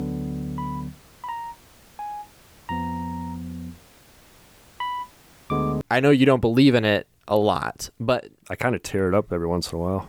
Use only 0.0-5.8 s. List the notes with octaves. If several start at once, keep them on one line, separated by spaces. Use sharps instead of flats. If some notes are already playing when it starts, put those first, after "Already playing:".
Already playing: D2 D3 F#3 B3
B5
B5
A#5
G#5
F2 F3 B3 A#5
B5
D2 D3 G#3 B3 D6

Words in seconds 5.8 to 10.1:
I know you don't believe in it a lot, but I kind of tear it up every once in a while.